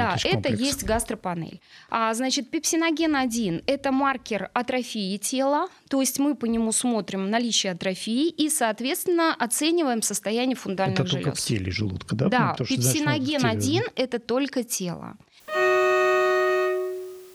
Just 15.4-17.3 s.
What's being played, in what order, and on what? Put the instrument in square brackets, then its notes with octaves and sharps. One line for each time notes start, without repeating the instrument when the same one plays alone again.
[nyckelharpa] F#4 D#5